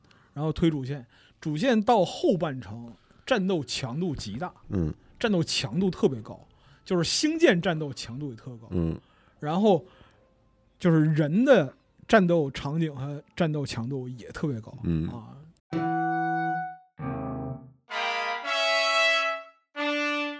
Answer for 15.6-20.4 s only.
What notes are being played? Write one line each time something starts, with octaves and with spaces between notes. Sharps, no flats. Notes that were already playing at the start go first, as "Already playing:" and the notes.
E3 F#5
D#2 C3
G#3 A#3 F5 G5 A5 B5
C#4 E5
D4